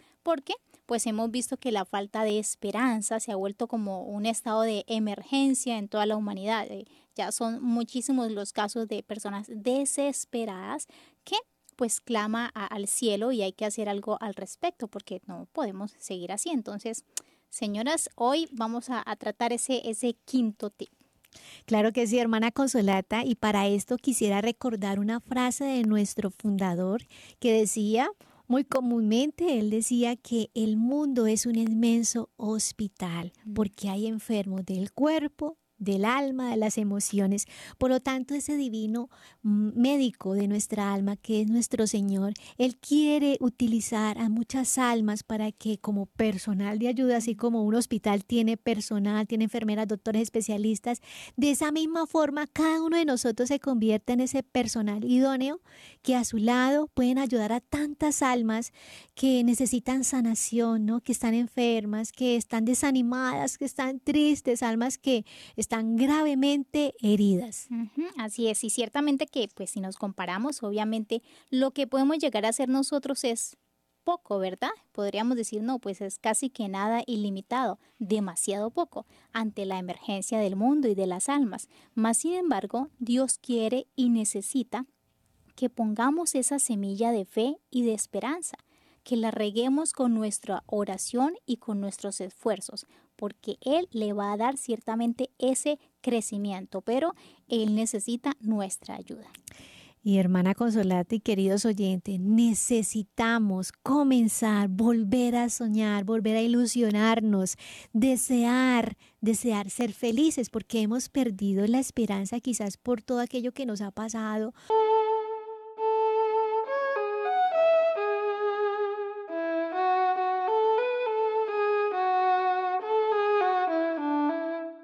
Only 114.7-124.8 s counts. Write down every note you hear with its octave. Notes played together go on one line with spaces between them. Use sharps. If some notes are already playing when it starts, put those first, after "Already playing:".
Already playing: A4
A4
C#5
G#4
F#5
E5
G#4
E4
F#4
F#4
A4
B4
A4
G#4
F#4
A4
G#4
F#4
E4
D4
E4